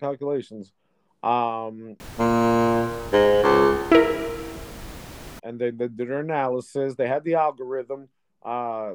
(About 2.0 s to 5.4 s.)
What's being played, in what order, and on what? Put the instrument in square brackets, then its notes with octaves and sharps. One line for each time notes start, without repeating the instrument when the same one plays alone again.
[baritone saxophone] A#2
G#2
C#2
[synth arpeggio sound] E4 A#4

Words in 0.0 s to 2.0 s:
calculations. Um,